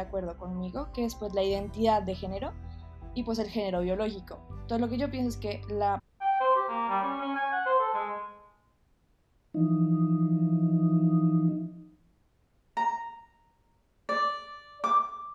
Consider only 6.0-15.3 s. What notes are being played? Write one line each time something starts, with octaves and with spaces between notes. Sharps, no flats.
G5
C5
G4
A#3
G3
C#4
C#4
G#5
F#5
C5
A4
G#3
E3 F3 D#4
A#5
D5
D6